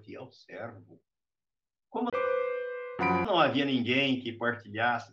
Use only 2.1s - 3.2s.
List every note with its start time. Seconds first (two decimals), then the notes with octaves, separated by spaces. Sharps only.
2.13 B4 C5 D6
2.99 F#2 F3 F#5 B5 D7